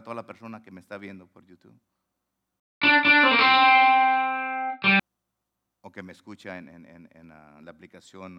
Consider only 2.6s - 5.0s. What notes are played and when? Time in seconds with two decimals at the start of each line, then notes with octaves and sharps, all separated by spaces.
2.83 D4
3.05 D4
3.23 C4
3.31 A#3
3.39 C4
4.84 G3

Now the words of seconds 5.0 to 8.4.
O que me escucha en, ah, la aplicación